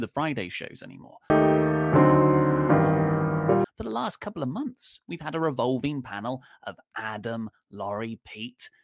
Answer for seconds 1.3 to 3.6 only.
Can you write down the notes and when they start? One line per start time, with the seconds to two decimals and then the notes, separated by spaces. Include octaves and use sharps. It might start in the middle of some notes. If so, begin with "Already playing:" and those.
Already playing: D#2 D#3 A3 D#4 G4
1.93 D2 D3 F#3 C4 D#4
2.69 A1 G2 D#3
3.48 A#2 G3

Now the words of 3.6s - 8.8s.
For the last couple of months, we've had a revolving panel of Adam, Laurie, Pete